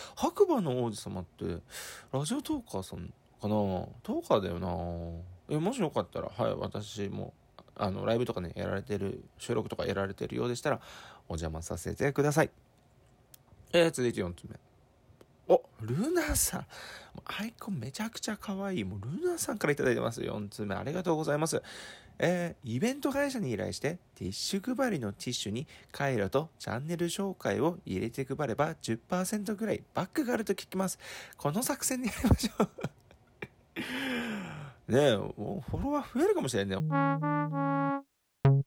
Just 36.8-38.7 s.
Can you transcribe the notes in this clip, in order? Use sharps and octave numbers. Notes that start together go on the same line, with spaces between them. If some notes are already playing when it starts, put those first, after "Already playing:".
Already playing: D#3
C#4
D4
C#4
C#3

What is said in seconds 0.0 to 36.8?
白馬の王子様って、ラジオトーカーさんかな？トーカーだよなえ、もしよかったら、はい、私もあの、ライブとかね、やられてる、収録とかやられてるようでしたら、お邪魔させてください。えー、続いて4つ目。お、ルナさん。アイコンめちゃくちゃ可愛い。もうルナさんから頂いてます。4つ目。ありがとうございます。えー、イベント会社に依頼して、ティッシュ配りのティッシュに回路とチャンネル紹介を入れて配れば10%ぐらいバックがあると聞きます。この作戦でやりましょう。ねえ、もうフォロワー増えるかもしれないね。